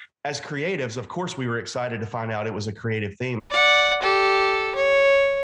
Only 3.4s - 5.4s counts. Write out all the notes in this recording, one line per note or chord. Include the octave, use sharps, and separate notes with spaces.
D5 F#5
G4 A4
C#5